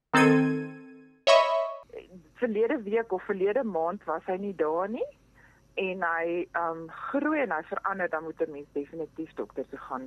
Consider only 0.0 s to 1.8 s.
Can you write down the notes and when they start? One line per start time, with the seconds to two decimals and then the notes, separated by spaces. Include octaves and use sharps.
0.14 D#3 C4 A4 G#6 D#7
1.27 C#5 D#5 E5 B5 C#6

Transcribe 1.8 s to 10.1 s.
verlede week of verlede maand was hy nie daar nie en hy um groei en hy verander dan moet 'n mens definitief dokter toe gaan